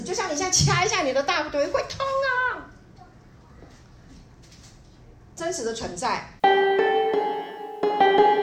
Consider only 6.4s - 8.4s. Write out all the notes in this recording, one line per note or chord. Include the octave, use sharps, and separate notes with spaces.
G4
A4
G#4
G#4
G4
G#4